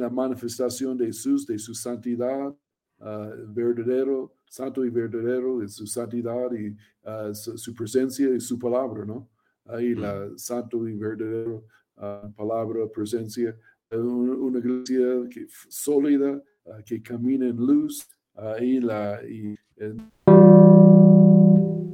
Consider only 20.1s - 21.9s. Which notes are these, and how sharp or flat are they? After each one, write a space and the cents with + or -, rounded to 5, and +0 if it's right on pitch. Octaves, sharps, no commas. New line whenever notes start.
E3 +0 G3 -10 F4 +45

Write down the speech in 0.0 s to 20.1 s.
la manifestación de Jesús, de su santidad, verdadero, santo y verdadero, de su santidad y su, presencia y su palabra, ¿no? Ahí la santo y verdadero palabra, presencia, una, iglesia que, sólida, que camina en luz, ahí la, y en